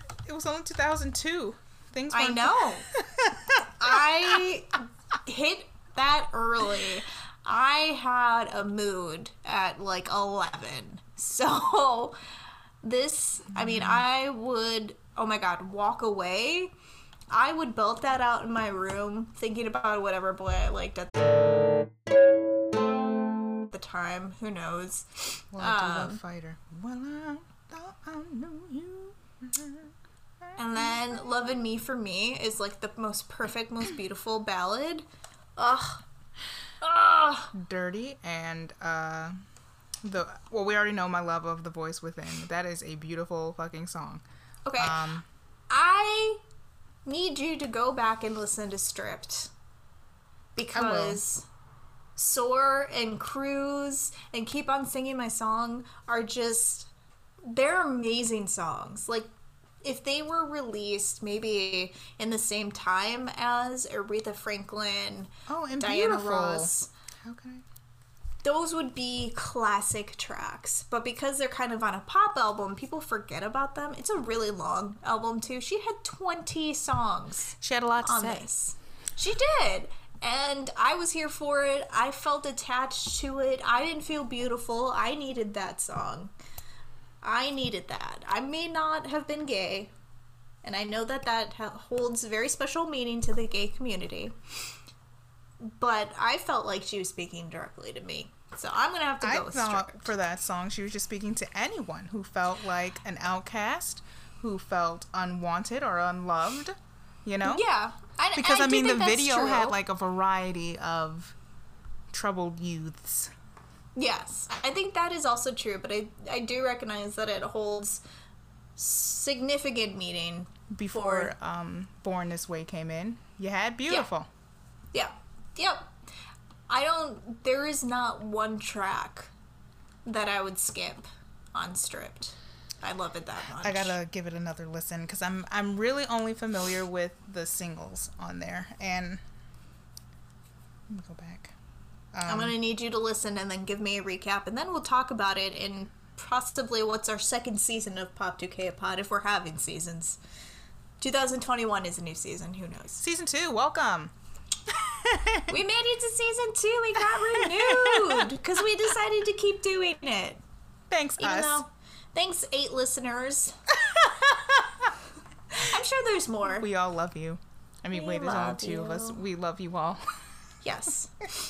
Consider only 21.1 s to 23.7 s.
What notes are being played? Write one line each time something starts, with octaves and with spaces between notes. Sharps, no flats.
A2 D3 D#3
E4 C#5
A3 C4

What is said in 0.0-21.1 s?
it was only 2002. Things. I know. I hit that early. I had a mood at like 11. So this, I mean, I would, oh my god, walk away. I would belt that out in my room, thinking about whatever boy I liked at